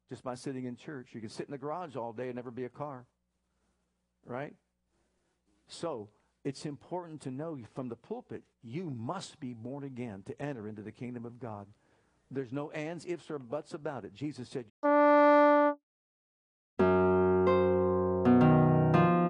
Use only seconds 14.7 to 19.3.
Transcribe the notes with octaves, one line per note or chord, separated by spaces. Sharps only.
D4
F#2
C5
B2
D#3
F3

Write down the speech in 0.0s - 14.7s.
just by sitting in church. You can sit in the garage all day and never be a car. Right? So, it's important to know from the pulpit, you must be born again to enter into the kingdom of God. There's no ands, ifs, or buts about it. Jesus said